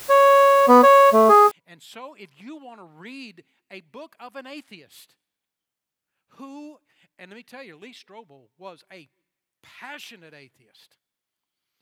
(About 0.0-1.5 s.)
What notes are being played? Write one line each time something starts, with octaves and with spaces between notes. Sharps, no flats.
C#5
B3
C#5
A3
G#4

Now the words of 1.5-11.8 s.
And so, if you want to read a book of an atheist who, and let me tell you, Lee Strobel was a passionate atheist.